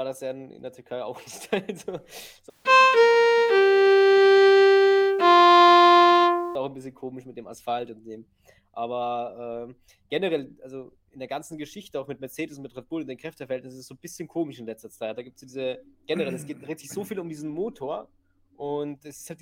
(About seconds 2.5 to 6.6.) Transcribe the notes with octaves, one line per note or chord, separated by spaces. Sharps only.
C5
A#4
G4
F4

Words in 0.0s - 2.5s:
das ja in, der Türkei auch nicht. Also, ist